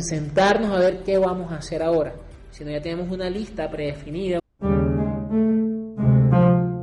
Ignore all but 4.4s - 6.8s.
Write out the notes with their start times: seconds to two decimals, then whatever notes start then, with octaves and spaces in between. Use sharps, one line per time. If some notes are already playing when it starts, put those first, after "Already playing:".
4.62 D#2 C#3 G3
4.97 G#3
5.31 A3
5.98 D2 C3 G#3
6.32 F3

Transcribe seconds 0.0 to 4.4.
sentarnos a ver qué vamos a hacer ahora, sino ya tenemos una lista predefinida